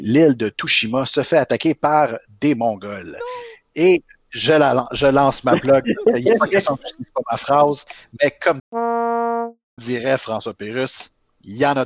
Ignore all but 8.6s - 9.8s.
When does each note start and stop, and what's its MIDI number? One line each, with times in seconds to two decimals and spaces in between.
8.74 9.46 58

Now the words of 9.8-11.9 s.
dirait François Pérus, il y en a